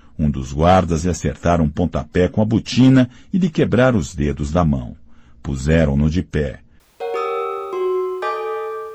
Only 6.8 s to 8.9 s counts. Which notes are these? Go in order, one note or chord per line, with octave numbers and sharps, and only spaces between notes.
A#4 C#5 F#5
G4 D#6 E6
F#4 C6
A4 D#5 G#5 D6 G6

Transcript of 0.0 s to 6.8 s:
Um dos guardas lhe acertaram um pontapé com a botina e lhe quebraram os dedos da mão. Puseram-no de pé.